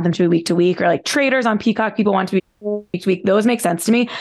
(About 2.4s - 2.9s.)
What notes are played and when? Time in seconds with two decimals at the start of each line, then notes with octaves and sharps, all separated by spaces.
2.63 G#3